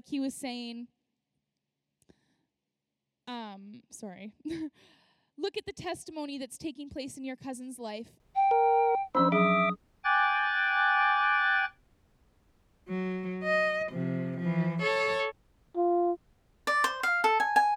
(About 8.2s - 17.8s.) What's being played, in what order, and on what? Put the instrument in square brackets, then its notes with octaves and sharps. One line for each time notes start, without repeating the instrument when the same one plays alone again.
[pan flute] G5
[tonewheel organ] A#4
[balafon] F3 C#4 D4 [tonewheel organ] C5 [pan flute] E6
[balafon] F#3 G#4 [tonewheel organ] E5 D6 [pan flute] D#6
[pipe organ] G5 G#5 D6 F#6 A6
[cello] F#3
D#5
C3 F3
E3 F3
A4 C#5
[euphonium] F4
[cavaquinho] D5
C5
F5
A4
G#5
G#5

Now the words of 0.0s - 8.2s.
he was saying, um, sorry. Look at the testimony that's taking place in your cousin's life.